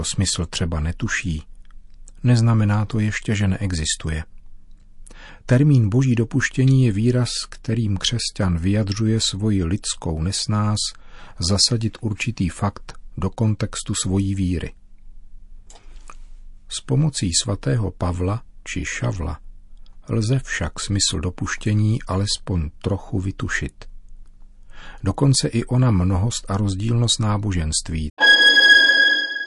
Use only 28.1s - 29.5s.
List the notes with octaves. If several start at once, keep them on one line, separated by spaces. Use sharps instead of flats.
G#6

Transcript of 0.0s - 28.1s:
smysl třeba netuší, neznamená to ještě, že neexistuje. Termín boží dopuštění je výraz, kterým křesťan vyjadřuje svoji lidskou nesnás zasadit určitý fakt do kontextu svojí víry. S pomocí svatého Pavla či Šavla lze však smysl dopuštění alespoň trochu vytušit– Dokonce i ona mnohost a rozdílnost náboženství,